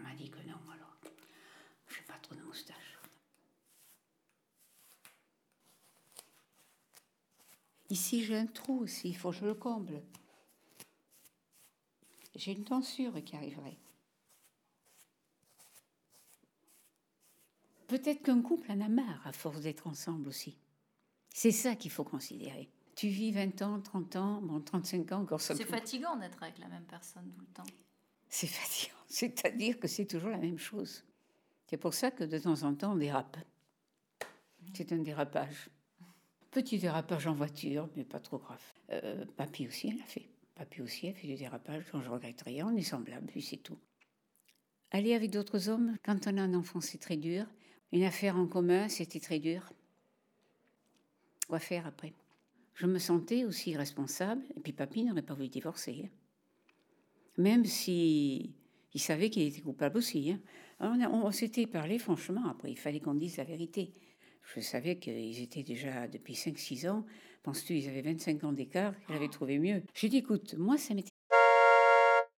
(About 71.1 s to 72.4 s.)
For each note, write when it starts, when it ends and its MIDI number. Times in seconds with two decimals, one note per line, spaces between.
71.32 72.18 70
71.32 72.18 73
71.32 72.18 77